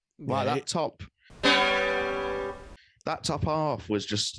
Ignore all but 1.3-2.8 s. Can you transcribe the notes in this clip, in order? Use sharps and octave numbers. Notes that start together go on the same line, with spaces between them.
G3 B3 C#4